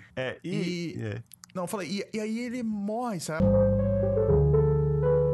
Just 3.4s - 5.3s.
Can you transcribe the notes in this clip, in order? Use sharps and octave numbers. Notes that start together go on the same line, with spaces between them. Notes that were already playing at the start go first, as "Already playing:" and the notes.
Already playing: A1 G#2 E3 G3 C5
C5
C5
C#5
G4
A4
D2 D3 F3 G#4
A4
B4